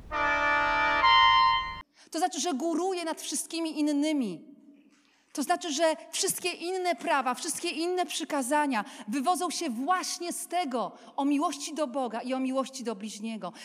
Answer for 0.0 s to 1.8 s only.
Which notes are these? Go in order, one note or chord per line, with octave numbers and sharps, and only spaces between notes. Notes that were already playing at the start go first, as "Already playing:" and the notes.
D4 E4 A#4 D5 D#5
A#5 C6